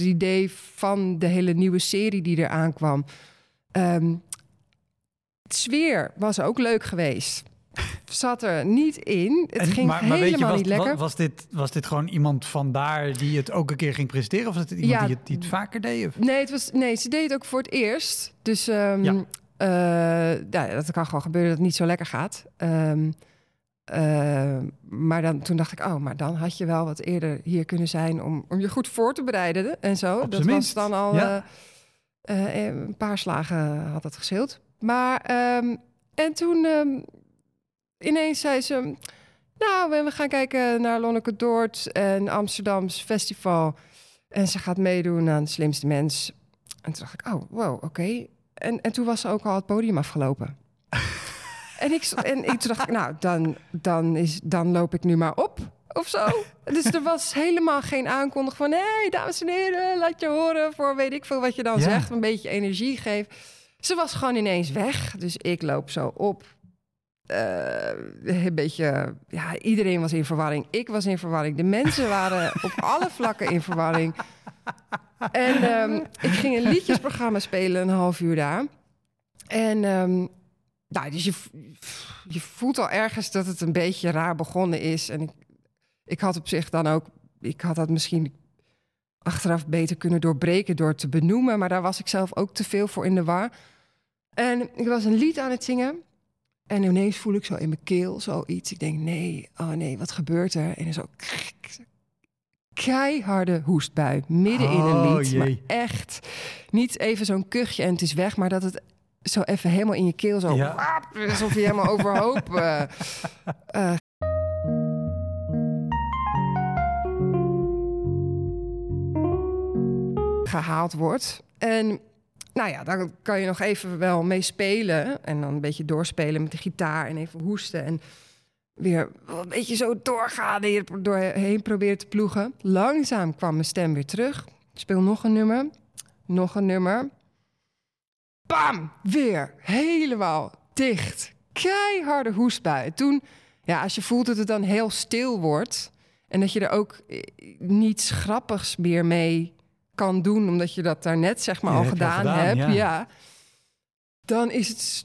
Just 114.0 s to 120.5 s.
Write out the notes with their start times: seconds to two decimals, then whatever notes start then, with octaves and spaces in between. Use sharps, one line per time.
114.21 F2 D#5
114.64 D#3 A#3
115.07 F2
115.49 D#3 A#3
115.92 C#2 A#5
116.13 C6
116.27 G#5
116.34 C#3 F#3 A#5
116.56 F#5
116.77 C#2 F5
117.05 F#4
117.20 C#3 F#3
117.34 F4
117.62 G#1
118.04 F#2 C#3
118.47 G#1
118.90 F#2 C#3
119.15 D#4
119.24 F4
119.32 C#2 F#4
119.75 C#3 F#3 A#3
120.17 C#2 G#4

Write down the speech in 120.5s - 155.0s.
gehaald wordt. En nou ja, daar kan je nog even wel mee spelen en dan een beetje doorspelen met de gitaar en even hoesten en weer een beetje zo doorgaan en je doorheen proberen te ploegen. Langzaam kwam mijn stem weer terug. Ik speel nog een nummer, nog een nummer. Bam! Weer helemaal dicht. Keiharde hoestbui. Toen, ja, als je voelt dat het dan heel stil wordt en dat je er ook eh, niets grappigs meer mee kan doen, omdat je dat daarnet zeg maar Ja, al heb gedaan, gedaan, hebt, ja. ja. Dan is het,